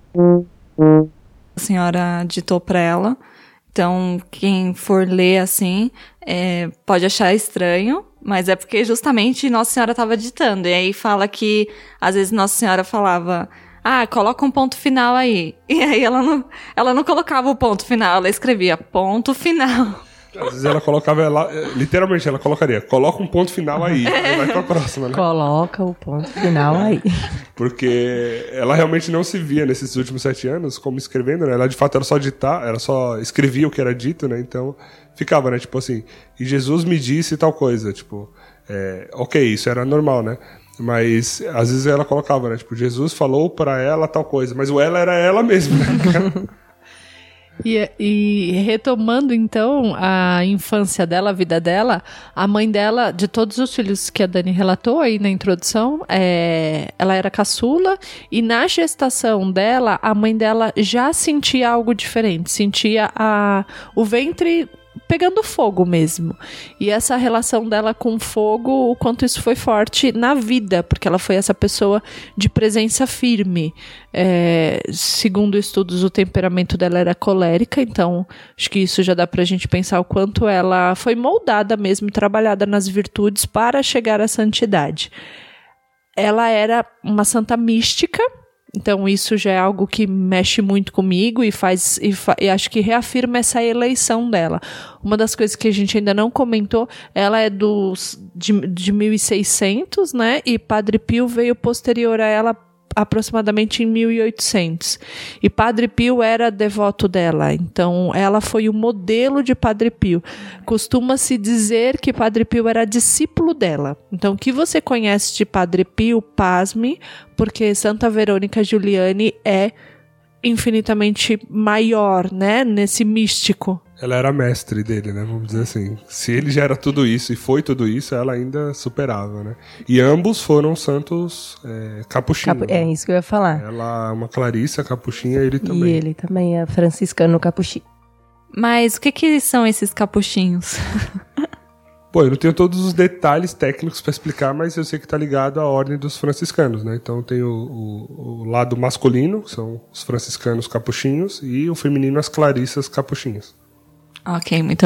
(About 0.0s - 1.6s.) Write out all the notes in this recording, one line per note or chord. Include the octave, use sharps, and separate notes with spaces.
F3
D#3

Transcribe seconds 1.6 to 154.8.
Senhora ditou pra ela. Então, quem for ler assim, é, pode achar estranho, mas é porque justamente Nossa Senhora estava ditando. E aí fala que, às vezes, Nossa Senhora falava. Ah, coloca um ponto final aí. E aí ela não, ela não colocava o ponto final, ela escrevia ponto final. Às vezes ela colocava, ela, literalmente, ela colocaria, coloca um ponto final aí, aí vai pra próxima, né? Coloca o ponto final aí. Porque ela realmente não se via nesses últimos sete anos como escrevendo, né? Ela de fato era só ditar, ela só escrevia o que era dito, né? Então ficava, né? Tipo assim, e Jesus me disse tal coisa, tipo, é, ok, isso era normal, né? Mas às vezes ela colocava, né? Tipo, Jesus falou pra ela tal coisa, mas o ela era ela mesma, né? E, e retomando então a infância dela, a vida dela, a mãe dela, de todos os filhos que a Dani relatou aí na introdução, é, ela era caçula e na gestação dela, a mãe dela já sentia algo diferente, sentia a, o ventre pegando fogo mesmo. E essa relação dela com fogo, o quanto isso foi forte na vida, porque ela foi essa pessoa de presença firme. É, segundo estudos, o temperamento dela era colérica, então acho que isso já dá pra gente pensar o quanto ela foi moldada mesmo, trabalhada nas virtudes para chegar à santidade. Ela era uma santa mística, então isso já é algo que mexe muito comigo e faz e, fa e, acho que reafirma essa eleição dela. Uma das coisas que a gente ainda não comentou, ela é dos de, de 1600, né? E Padre Pio veio posterior a ela aproximadamente em 1800. E Padre Pio era devoto dela, então ela foi o modelo de Padre Pio. Costuma-se dizer que Padre Pio era discípulo dela. Então, o que você conhece de Padre Pio, pasme, porque Santa Verônica Giuliani é infinitamente maior, né, nesse místico. Ela era mestre dele, né? Vamos dizer assim. Se ele já era tudo isso e foi tudo isso, ela ainda superava, né? E ambos foram santos é, capuchinhos. Capu é né? isso que eu ia falar. Ela é uma Clarissa capuchinha, ele E também. ele também é franciscano capuchinho. Mas o que que são esses capuchinhos? Pô, eu não tenho todos os detalhes técnicos pra explicar, mas eu sei que tá ligado à ordem dos franciscanos, né? Então tem o, o- o lado masculino, que são os franciscanos capuchinhos, e o feminino, as clarissas capuchinhas. Ok, muito